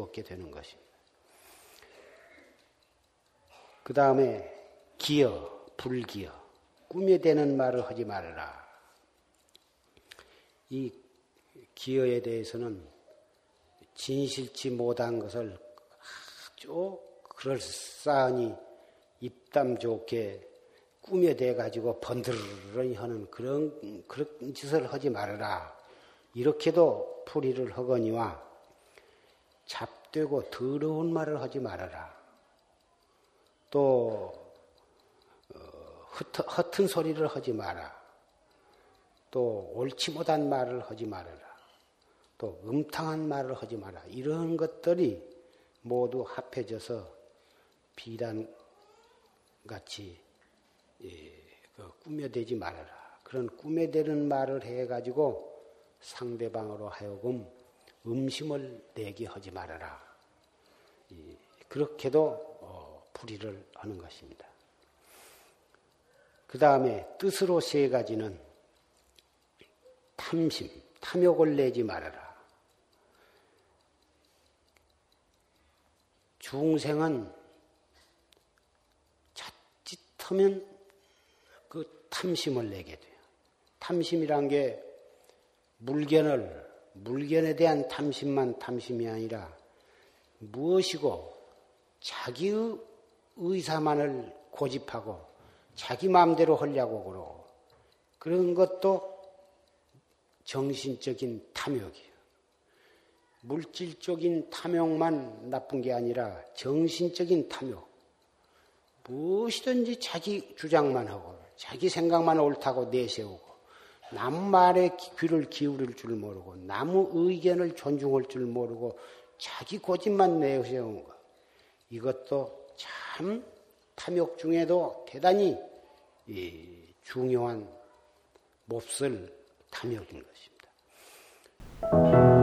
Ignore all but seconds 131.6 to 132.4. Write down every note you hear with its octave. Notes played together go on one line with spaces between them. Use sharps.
E5
E2 D#5
B2 E5